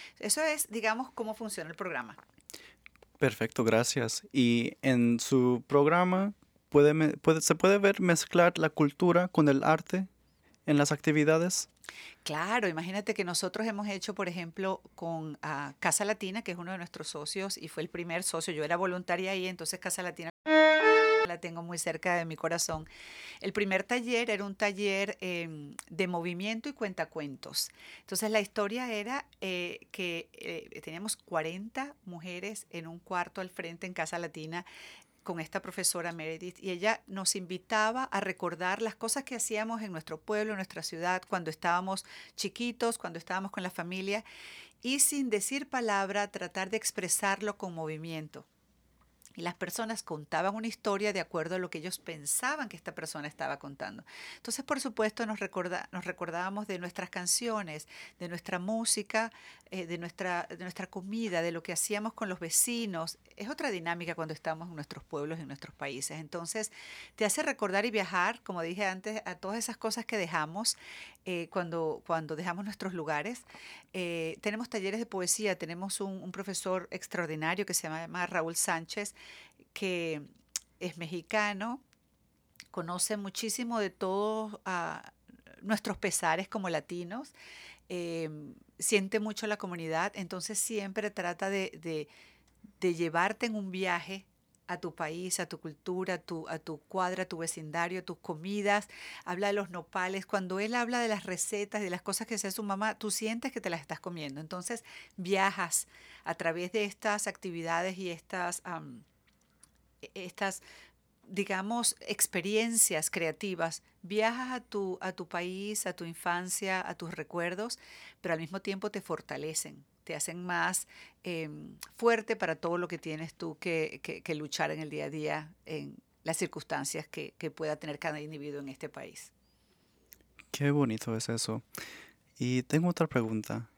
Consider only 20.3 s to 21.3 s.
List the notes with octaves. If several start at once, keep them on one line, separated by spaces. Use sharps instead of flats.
D#4
A4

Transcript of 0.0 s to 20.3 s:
Eso es, digamos, cómo funciona el programa. Perfecto, gracias. Y en su programa puede, puede, se puede ver mezclar la cultura con el arte en las actividades. Claro, imagínate que nosotros hemos hecho, por ejemplo, con ah, Casa Latina, que es uno de nuestros socios y fue el primer socio, yo era voluntaria ahí, entonces Casa Latina